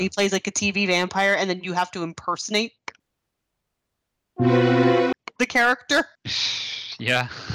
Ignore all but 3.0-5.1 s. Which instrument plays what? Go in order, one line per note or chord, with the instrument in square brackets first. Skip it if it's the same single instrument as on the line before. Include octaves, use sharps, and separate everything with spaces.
[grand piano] B2 [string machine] C4 F#4 B4 [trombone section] F4